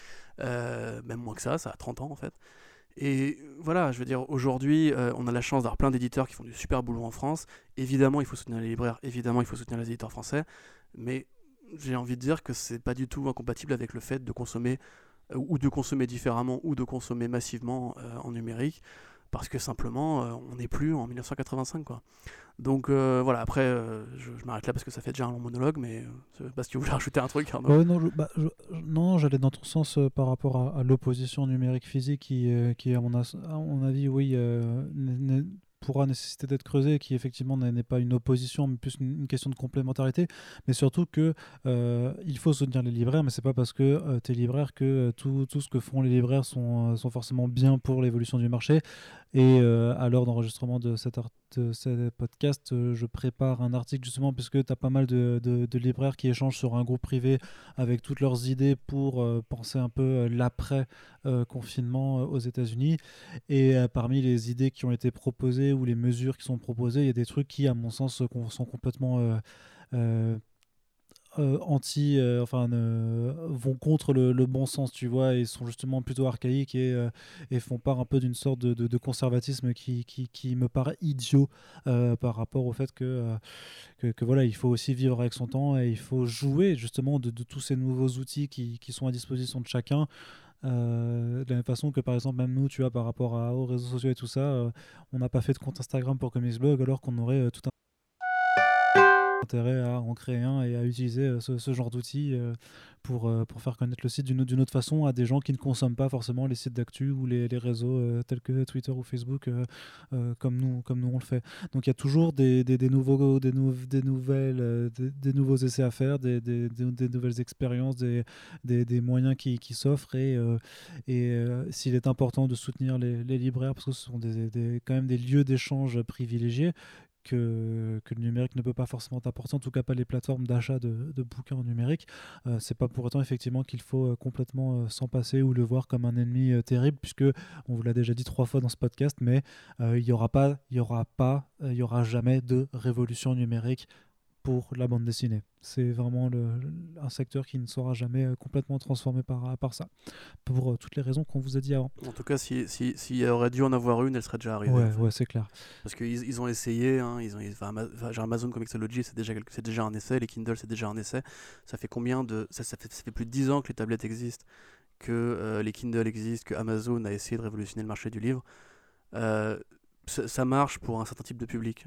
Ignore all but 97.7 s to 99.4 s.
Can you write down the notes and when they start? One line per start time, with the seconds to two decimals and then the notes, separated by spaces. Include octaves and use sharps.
98.23 F#5
98.57 D5
98.95 G4 C5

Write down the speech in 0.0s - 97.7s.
Euh, même moins que ça, ça a 30 ans en fait. Et voilà, je veux dire, aujourd'hui, euh, on a la chance d'avoir plein d'éditeurs qui font du super boulot en France. Évidemment, il faut soutenir les libraires, évidemment, il faut soutenir les éditeurs français, mais j'ai envie de dire que c'est pas du tout incompatible avec le fait de consommer euh, ou de consommer différemment ou de consommer massivement en numérique parce que simplement on n'est plus en 1985 quoi. Donc voilà, après je, m'arrête là parce que ça fait déjà un long monologue, mais parce que tu voulais rajouter un truc. non, bah, non j'allais dans ton sens par rapport à, l'opposition numérique physique qui, qui à, mon à mon avis, oui, pourra nécessiter d'être creusé, qui effectivement n'est pas une opposition, mais plus une, question de complémentarité, mais surtout que euh, il faut soutenir les libraires, mais c'est pas parce que euh, tu es libraire que euh, tout, ce que font les libraires sont, sont forcément bien pour l'évolution du marché. Et à l'heure d'enregistrement de, cet podcast, je prépare un article justement puisque tu as pas mal de, libraires qui échangent sur un groupe privé avec toutes leurs idées pour penser un peu l'après-confinement aux États-Unis. Et parmi les idées qui ont été proposées ou les mesures qui sont proposées, il y a des trucs qui, à mon sens, sont complètement euh, euh, euh, anti, enfin, vont contre le, bon sens, tu vois, et sont justement plutôt archaïques et, et font part un peu d'une sorte de, conservatisme qui, me paraît idiot par rapport au fait que, que, voilà, il faut aussi vivre avec son temps et il faut jouer justement de, tous ces nouveaux outils qui sont à disposition de chacun. Euh, de la même façon que par exemple même nous tu vois par rapport aux réseaux sociaux et tout ça euh, on n'a pas fait de compte Instagram pour Comics Blog alors qu'on aurait euh, tout